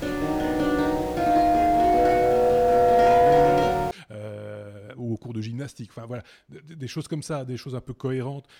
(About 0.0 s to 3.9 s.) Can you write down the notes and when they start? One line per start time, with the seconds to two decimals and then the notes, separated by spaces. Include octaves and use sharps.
0.02 F#3 D4
0.21 D#3
0.40 B3 D4
0.59 F#3 D4
0.78 D#3 D#4
0.97 D#3
1.17 D#3 F4
1.26 D#4
1.35 D#3 F4
1.54 A#3 G#4
1.74 A#3
1.80 F#4
1.93 B2
2.05 F#4
2.11 B2
2.31 A#3
2.50 A#3
2.68 B2
2.88 A#3
2.99 A#4
3.07 B3 B4
3.26 D3
3.32 A#4
3.45 F#3
3.58 A#4
3.64 D3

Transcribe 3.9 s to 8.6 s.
euh, ou au cours de gymnastique. Enfin voilà, des choses comme ça, des choses un peu cohérentes.